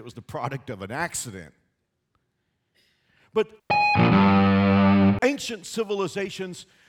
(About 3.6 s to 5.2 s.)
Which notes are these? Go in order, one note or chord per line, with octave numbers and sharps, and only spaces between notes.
G#5
A#2 F3
G2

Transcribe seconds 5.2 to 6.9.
ancient civilizations